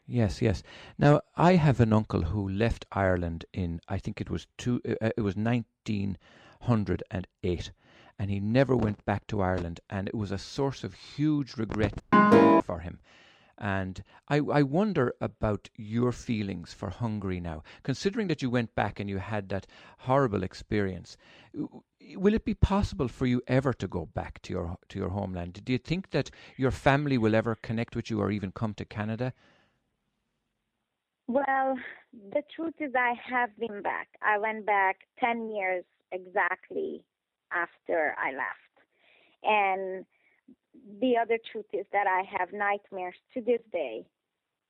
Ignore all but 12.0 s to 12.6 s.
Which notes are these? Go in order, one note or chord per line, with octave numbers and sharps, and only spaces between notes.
G#3
E3 G3 A#3 C#4 E4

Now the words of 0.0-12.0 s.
Yes, yes. Now I have an uncle who left Ireland in I think it was two uh, uh it was 1908 and he never went back to Ireland and it was a source of huge regret